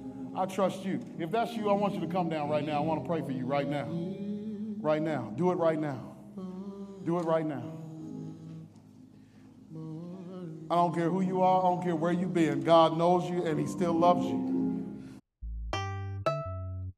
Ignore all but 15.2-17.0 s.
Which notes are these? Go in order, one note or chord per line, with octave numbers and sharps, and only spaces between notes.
A1
G2 G4
D3 E5
F#2